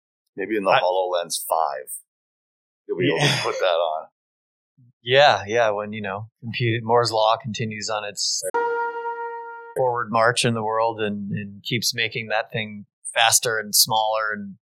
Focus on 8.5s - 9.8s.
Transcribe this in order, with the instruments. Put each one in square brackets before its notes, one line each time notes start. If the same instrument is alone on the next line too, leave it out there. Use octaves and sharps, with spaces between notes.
[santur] A#4